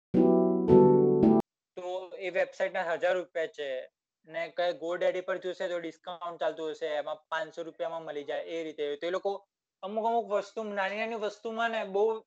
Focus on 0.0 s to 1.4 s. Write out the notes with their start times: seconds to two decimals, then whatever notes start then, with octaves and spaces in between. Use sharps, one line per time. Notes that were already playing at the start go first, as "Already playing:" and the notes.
0.14 F#3 B3 E4 G4
0.68 D3 G3 B3 F#4 A4
1.23 A3 E4 G4